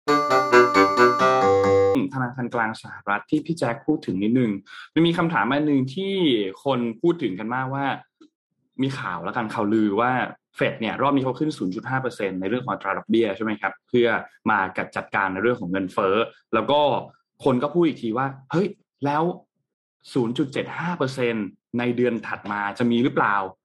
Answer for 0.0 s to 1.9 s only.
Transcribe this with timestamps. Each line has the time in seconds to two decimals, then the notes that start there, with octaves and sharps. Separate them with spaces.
0.08 D3 D4
0.30 C3 D4
0.52 B2 D4
0.75 G2 D4
0.97 B2 D4
1.19 C3 G3
1.42 G2
1.64 G2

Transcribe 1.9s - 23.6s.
ธนาคารกลางสหรัฐที่พี่แจ็คพูดถึงนิดนึงมันมีคำถามอันหนึ่งที่คนพูดถึงกันมากว่ามีข่าวแล้วกันข่าวลือว่าเฟดเนี่ยรอบนี้เขาขึ้น 0.5%ในเรื่องของอัตราดอกเบี้ยใช่ไหมครับ เพื่อ มากัดจัดการในเรื่องของเงินเฟ้อแล้วก็คนก็พูดอีกทีว่า เฮ้ยแล้ว 0.75%ในเดือนถัดมาจะมีหรือเปล่า